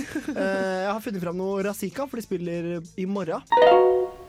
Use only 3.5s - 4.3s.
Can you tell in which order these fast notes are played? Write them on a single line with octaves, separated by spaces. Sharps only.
A#5 B4 D#5 F5 F#4